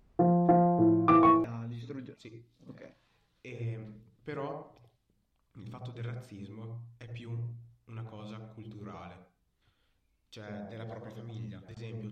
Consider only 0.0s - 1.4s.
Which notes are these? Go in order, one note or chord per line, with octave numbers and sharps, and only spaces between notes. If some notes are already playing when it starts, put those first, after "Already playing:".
F3
F3
A2
E3 D6
C#6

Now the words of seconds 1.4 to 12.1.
a distruggere. Sì, Ok. e, però il fatto del razzismo è più una cosa culturale, cioè della propria famiglia. Ad esempio,